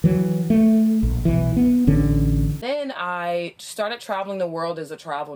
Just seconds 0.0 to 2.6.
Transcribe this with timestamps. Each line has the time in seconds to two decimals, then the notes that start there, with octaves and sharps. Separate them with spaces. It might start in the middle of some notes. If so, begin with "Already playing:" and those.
0.04 E3 F#3
0.50 A3
1.03 A#1
1.25 B1 E3
1.57 B3
1.87 A1 D3 C#4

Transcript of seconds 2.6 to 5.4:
then I started traveling the world as a travel